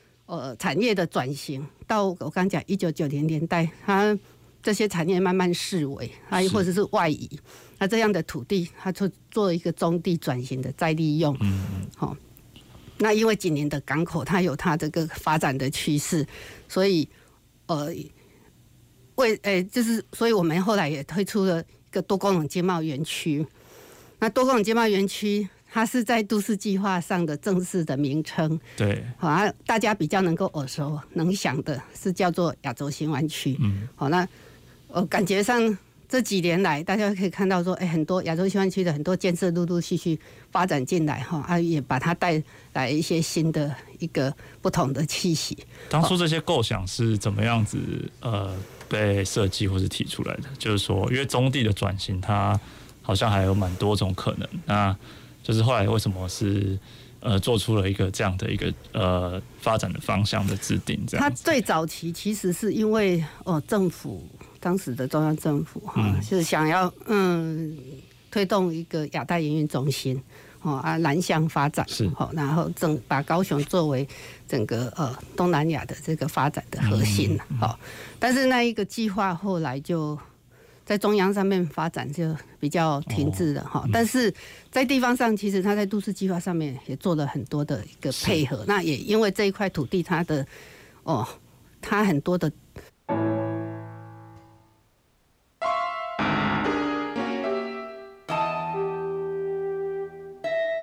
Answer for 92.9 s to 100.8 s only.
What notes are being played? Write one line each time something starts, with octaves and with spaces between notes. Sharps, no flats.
A2 E3 C#5 A5
E5 F5 C6 C#6
G#1 D2 G#2
D4 G4 G#4 A#4
A#3 C#4 F#4
G4 E5
E2 D#5 A5
G4
E5 A#6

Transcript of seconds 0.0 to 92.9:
呃产业的转型，到我刚讲一九九零年代，它。这些产业慢慢式微，啊，或者是外移，那这样的土地，它就做一个中地转型的再利用。嗯嗯。好，那因为今年的港口，它有它这个发展的趋势，所以呃，为诶，就是所以我们后来也推出了一个多功能经贸园区。那多功能经贸园区，它是在都市计划上的正式的名称。对。好啊，大家比较能够耳熟能详的是叫做亚洲新湾区。嗯。好，那。我，感觉上这几年来，大家可以看到说，哎，很多亚洲新湾区的很多建设陆陆续续发展进来哈，啊，也把它带来一些新的一个不同的气息。当初这些构想是怎么样子呃被设计或是提出来的？就是说，因为中地的转型，它好像还有蛮多种可能。那就是后来为什么是呃做出了一个这样的一个呃发展的方向的制定？这样，它最早期其实是因为哦政府当时的中央政府哈，是想要嗯推动一个亚太营运中心。哦啊，南向发展是好，然后整把高雄作为整个呃东南亚的这个发展的核心好，但是那一个计划后来就在中央上面发展就比较停滞了哈。但是在地方上，其实他在都市计划上面也做了很多的一个配合。那也因为这一块土地，它的哦，它很多的